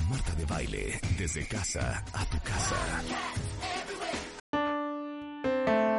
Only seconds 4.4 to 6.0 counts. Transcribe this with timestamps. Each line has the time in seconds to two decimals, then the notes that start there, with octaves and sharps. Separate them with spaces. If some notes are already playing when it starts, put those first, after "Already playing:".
4.53 D4
5.44 C4
5.67 A3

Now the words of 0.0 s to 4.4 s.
Marta de baile, desde casa a tu casa.